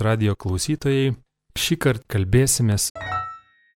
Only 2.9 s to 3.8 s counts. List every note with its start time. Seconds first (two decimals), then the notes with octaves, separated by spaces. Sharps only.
2.95 E5
3.01 A#6
3.06 F#5
3.12 E6